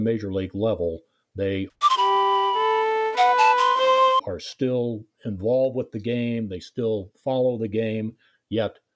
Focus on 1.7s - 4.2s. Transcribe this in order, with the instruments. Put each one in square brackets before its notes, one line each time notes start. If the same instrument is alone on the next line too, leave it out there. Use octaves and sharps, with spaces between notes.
[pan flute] D6
C6
[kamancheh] G4 [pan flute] B5
[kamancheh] A4
[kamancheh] B4 [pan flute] F#5
[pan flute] A5
C6
[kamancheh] C5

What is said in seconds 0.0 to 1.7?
major league level, they